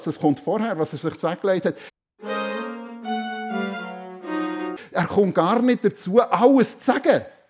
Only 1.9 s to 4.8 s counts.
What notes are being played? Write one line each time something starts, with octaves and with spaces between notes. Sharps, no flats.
G#3 C#4 A4 A#4 C5 D#5
A#3
A3 F#5
G3 A3 B4 F5
F#3
F3 F#3 D#4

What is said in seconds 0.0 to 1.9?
Das kommt vorher, was er sich zweckgelegt hat.